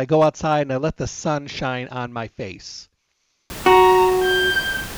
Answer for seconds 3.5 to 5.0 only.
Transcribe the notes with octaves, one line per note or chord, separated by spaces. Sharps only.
F#4 A#5
G6